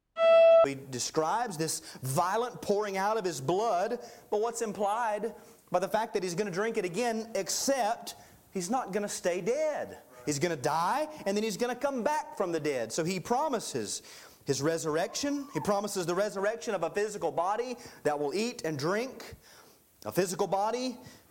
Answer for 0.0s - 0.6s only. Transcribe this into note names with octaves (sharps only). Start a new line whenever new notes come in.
E5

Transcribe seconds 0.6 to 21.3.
he describes this violent pouring out of his blood, but what's implied by the fact that he's going to drink it again, except he's not going to stay dead. He's going to die, and then he's going to come back from the dead. So he promises his resurrection. He promises the resurrection of a physical body that will eat and drink, a physical body